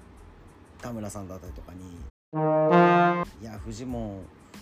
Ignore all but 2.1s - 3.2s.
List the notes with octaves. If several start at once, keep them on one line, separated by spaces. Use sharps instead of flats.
D#3
F3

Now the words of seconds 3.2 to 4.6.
「いやフジモン